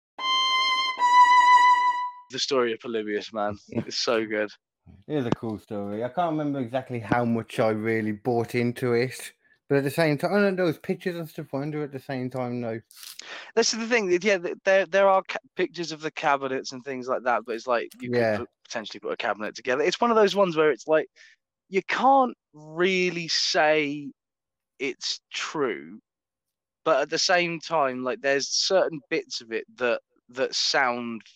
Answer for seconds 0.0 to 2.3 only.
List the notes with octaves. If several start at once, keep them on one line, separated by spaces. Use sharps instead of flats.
C6
B5